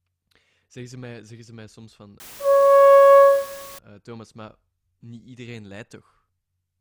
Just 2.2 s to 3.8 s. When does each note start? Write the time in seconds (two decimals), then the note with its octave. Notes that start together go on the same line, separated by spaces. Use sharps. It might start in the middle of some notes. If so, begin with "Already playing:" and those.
2.43 C#5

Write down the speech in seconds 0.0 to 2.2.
zeggen, ze mij, zeggen ze mij soms van...